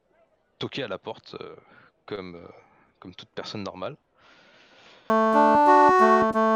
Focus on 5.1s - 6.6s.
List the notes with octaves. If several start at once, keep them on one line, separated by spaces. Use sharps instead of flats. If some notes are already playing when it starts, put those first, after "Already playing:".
Already playing: A3
D4
F#4
A3
A3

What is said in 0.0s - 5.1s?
toqué à la porte euh, comme, comme toute personne normale.